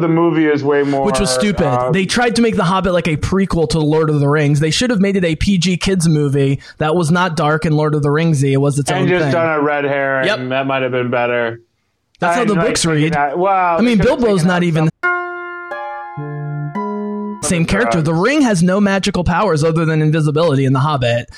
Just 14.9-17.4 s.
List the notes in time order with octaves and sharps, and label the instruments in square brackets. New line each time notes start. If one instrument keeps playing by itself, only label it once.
[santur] F4
[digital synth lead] D5 [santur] G#5
[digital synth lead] D3
[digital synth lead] G#3 [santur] B5